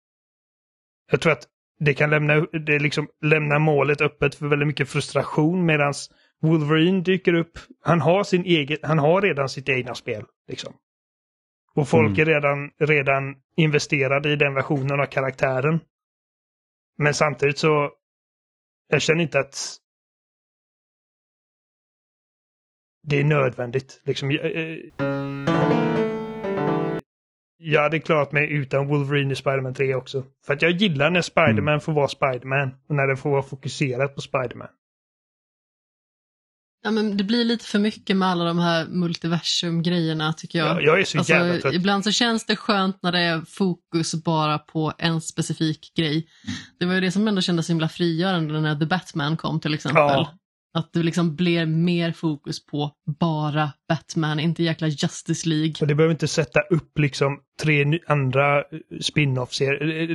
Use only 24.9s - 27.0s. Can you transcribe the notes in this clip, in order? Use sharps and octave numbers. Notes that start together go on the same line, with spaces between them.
C#3
E3
D3
E3
A#3
A3
G3
D3
E3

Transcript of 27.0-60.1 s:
jag, hade klarat mig utan Wolverine i Spiderman 3 också. För att jag gillar när Spiderman mm. får vara Spiderman och när det får vara fokuserat på Spiderman. Ja, men det blir lite för mycket med alla de här multiversum-grejerna tycker jag. Ja, jag är så alltså, jävla trött. Ibland så känns det skönt när det är fokus bara på en specifik grej. Det var ju det som ändå kändes så himla frigörande när The Batman kom till exempel. Ja. Att det liksom blir mer fokus på bara Batman, inte jäkla Justice League. Och det behöver inte sätta upp liksom tre andra eh, spin-off-serier.